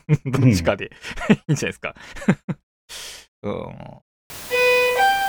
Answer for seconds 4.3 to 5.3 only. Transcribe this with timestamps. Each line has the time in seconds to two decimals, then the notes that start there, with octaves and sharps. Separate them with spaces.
4.51 B4
4.97 G5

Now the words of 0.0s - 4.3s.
どっちかで、いいんじゃないですか。うん。